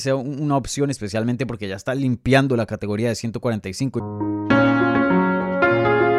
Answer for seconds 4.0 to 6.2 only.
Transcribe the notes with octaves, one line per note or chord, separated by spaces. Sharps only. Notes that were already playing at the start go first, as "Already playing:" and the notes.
Already playing: G#2
D#4
A#2 C#4
F4
C#4
F#3
C#4
F4
A#2
G#4
F4